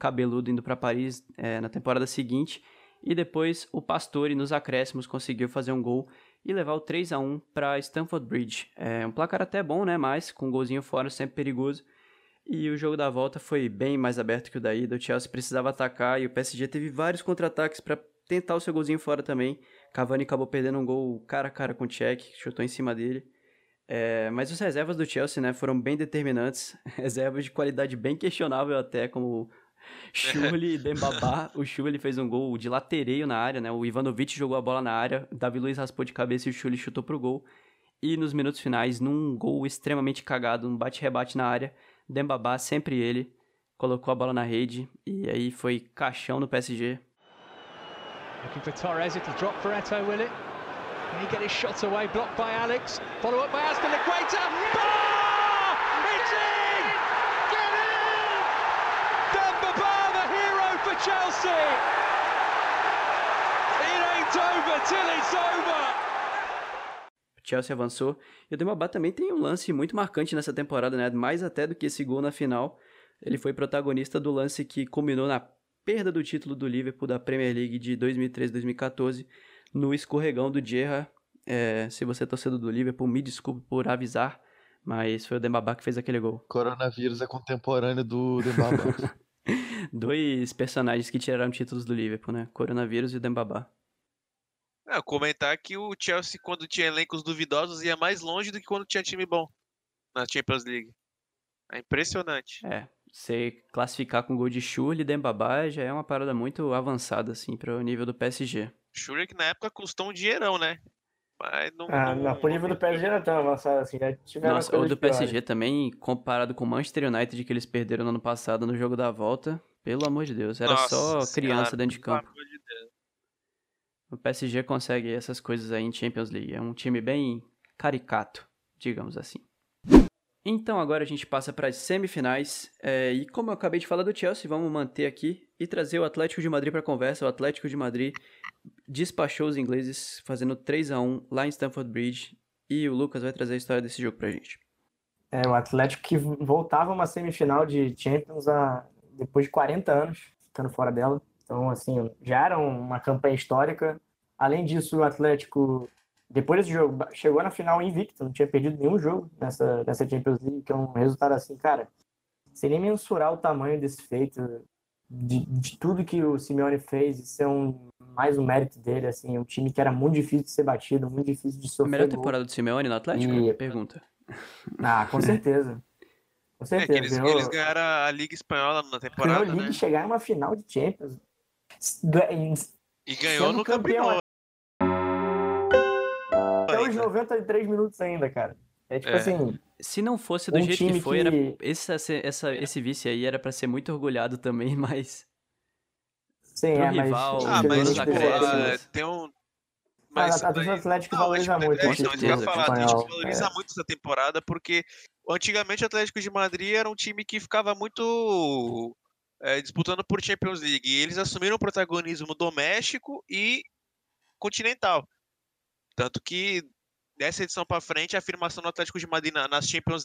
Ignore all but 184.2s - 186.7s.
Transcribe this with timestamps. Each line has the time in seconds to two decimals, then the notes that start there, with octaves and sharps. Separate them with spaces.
184.81 F#2
185.21 G4
185.71 C5 F#6
186.32 G2 E5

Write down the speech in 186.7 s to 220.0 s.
até ainda. os 93 minutos ainda, cara. É tipo é. assim. Se não fosse do um jeito que foi, que... Era, esse, essa, esse vice aí era para ser muito orgulhado também, mas. Sim, é, rival, mas. Ah, mas tipo, tem um. Mas, ah, a torcida Atlético não, valoriza muito. É, então, certeza, falar, a gente valoriza é. muito essa temporada, porque antigamente o Atlético de Madrid era um time que ficava muito é, disputando por Champions League. E eles assumiram o protagonismo doméstico e continental. Tanto que dessa edição para frente, a afirmação do Atlético de Madrid nas Champions